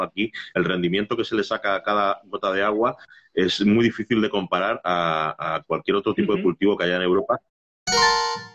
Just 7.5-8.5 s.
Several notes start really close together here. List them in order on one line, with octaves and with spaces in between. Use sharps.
F#5 A#4 C6 A5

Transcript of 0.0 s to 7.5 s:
Aquí el rendimiento que se le saca a cada gota de agua es muy difícil de comparar a, cualquier otro tipo de cultivo que haya en Europa